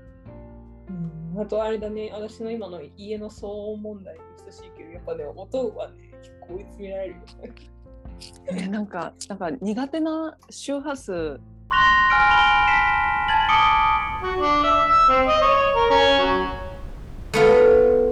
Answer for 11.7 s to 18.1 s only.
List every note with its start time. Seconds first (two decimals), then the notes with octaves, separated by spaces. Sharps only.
11.71 C6 C#6 F#6 A#6 F7 G7
12.10 G#5 F6 D7
12.30 B5 D7 F7 G7
12.67 A5 B6 C7 E7
13.28 A5 G#6 A6 F#7
13.49 A5 D6 D#6 C#7 D7 G7
14.22 F#4
14.40 D4
14.64 E5
14.89 E6
15.09 C4
15.27 D#5
15.42 C#5
15.75 A#4
15.90 C#4
16.19 F#3
17.34 A3 B3 F4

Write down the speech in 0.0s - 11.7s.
うん、あとあれだね、私の今の家の騒音問題に等しいけど、やっぱね、音はね、結構追い詰められるよね。ねなんかなんか苦手な周波数